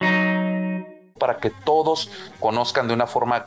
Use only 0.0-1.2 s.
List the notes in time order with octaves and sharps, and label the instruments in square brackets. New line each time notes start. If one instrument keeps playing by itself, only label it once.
[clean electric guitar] F#3 D#4